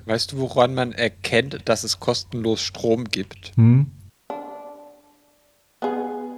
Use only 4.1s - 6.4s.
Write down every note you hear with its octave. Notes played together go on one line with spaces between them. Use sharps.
D4
B3 G#4